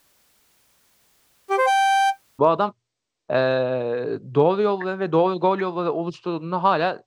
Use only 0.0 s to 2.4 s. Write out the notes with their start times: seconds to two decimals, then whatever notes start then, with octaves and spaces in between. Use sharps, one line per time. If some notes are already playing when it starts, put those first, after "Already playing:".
1.50 G4
1.58 C5
1.66 G5